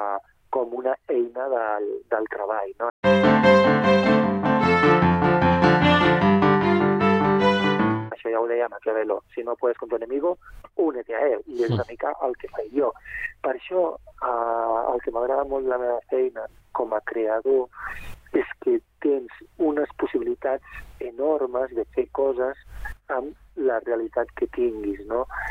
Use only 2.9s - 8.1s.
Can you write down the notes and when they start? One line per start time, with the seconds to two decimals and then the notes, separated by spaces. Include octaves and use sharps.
3.04 G2 C5
3.23 D3 A3 C4
3.43 G2 C5
3.64 D3 A3 C4
3.83 G2 C5
4.03 D3 A3 C4
4.23 G2
4.43 D3 A3 C4
4.62 F2 A4
4.83 D3 F3
5.02 F2
5.22 D3 F3
5.42 F2 C4
5.62 D3 F3
5.81 F2 D4
6.01 D3 F3
6.21 G2
6.42 D3 G3
6.61 G2 F4
6.80 D3 G3
7.01 G2 A4
7.21 D3 G3
7.40 G2 B4
7.59 D3 G3
7.79 A2